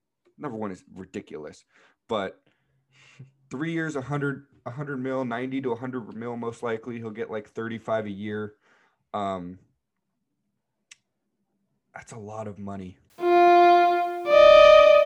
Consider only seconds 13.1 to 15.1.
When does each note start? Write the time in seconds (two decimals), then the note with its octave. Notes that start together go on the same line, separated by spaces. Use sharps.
13.22 F4
14.28 D5 D#5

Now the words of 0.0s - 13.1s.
number one is ridiculous, but three years, a 100, a 100 mil, 90 to 100 mil, most likely. He'll get like 35 a year. Um, that's a lot of money.